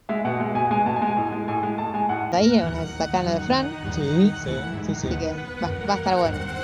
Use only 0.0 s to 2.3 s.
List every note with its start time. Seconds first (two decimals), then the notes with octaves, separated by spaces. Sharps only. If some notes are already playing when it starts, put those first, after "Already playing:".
0.09 G#3 E5
0.25 B2 F#5
0.40 G#3
0.55 B2 G#5
0.71 G#3 G#5
0.86 B2 A5
0.96 G#5
1.02 G#3
1.07 G#5
1.17 A2
1.32 G#3
1.48 A2 G#5
1.63 G#3
1.78 A2 A5
1.94 G#3 G#5
2.09 A2 F#5